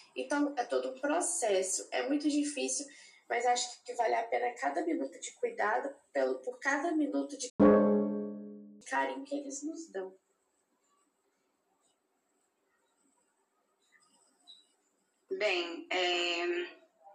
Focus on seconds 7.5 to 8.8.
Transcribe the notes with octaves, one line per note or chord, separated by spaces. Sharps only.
G#3 D4 C5 C#5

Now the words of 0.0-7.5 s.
Então, é todo um processo. É muito difícil, mas acho que vale a pena cada minuto de cuidado pelo, por cada minuto de